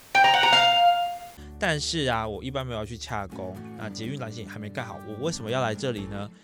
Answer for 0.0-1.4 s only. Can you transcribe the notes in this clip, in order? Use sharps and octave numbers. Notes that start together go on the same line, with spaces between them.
G5
A#5
F#5
A#5
F5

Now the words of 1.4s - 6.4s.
但是啊，我一般没有去洽公，那捷运蓝线还没盖好，我为什么要来这里呢？